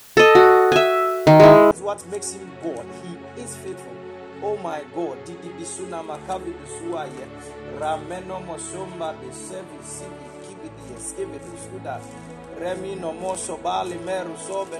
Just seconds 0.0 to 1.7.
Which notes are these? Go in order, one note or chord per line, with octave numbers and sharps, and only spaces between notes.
A4 D#5
F#4
E5 G#5
D#3
G#3 E4